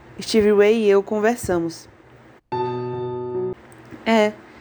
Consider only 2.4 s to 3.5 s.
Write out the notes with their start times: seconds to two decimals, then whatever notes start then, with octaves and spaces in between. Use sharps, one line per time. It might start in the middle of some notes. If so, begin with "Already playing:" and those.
2.52 B2 A5
2.93 B2
3.35 F#3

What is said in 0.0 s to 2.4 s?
Stevie Ray e eu conversamos.